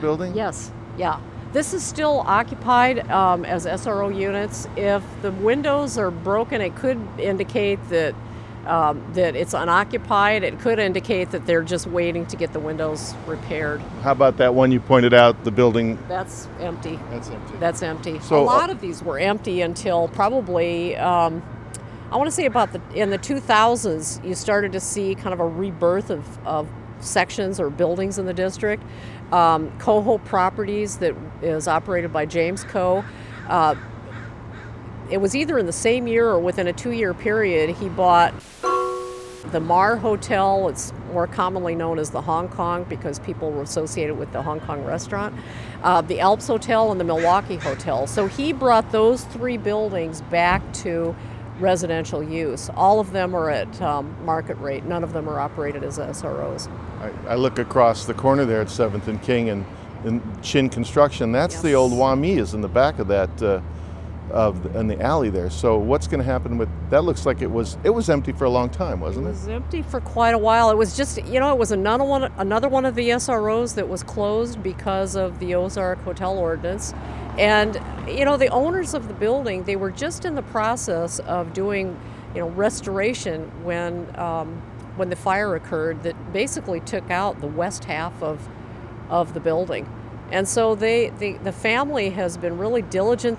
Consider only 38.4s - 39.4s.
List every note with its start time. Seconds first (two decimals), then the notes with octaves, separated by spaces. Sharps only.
38.63 F#4 B4 F#5 C#6